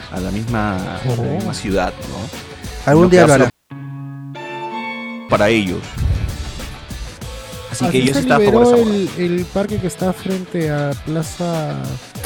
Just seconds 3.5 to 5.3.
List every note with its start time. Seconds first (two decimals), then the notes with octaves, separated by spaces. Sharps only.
3.71 C#3
4.35 A3 F4 D5 A5
4.72 A#3 C5 C#6